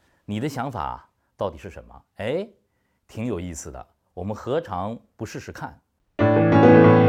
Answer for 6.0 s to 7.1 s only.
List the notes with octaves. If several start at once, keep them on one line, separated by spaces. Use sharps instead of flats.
A2 D4
E3
A2 C#4
B3
E3
A3
A2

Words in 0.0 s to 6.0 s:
你的想法到底是什么？哎，挺有意思的，我们何尝不试试看？